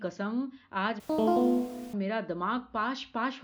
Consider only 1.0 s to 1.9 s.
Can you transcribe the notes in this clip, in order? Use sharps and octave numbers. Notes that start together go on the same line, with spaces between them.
D#4
A3
F4
B3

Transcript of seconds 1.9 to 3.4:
میرا دماغ پاش پاش